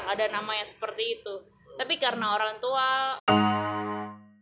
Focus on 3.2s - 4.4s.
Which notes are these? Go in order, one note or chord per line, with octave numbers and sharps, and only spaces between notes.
G#2 G#3 F#5 D#6 F7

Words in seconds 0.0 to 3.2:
ada nama yang seperti itu. Tapi karena orang tua